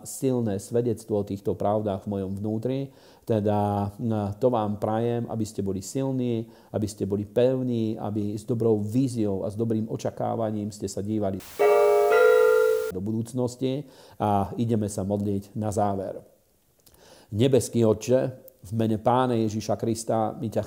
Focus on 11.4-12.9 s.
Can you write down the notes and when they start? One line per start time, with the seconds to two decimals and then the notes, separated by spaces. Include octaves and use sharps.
11.59 G#4 A#4 D5 F5
12.10 A4 B4 F6 B6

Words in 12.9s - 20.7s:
do budúcnosti a ideme sa modliť na záver. Nebeský Otče, v mene Pána Ježíša Krista my ťa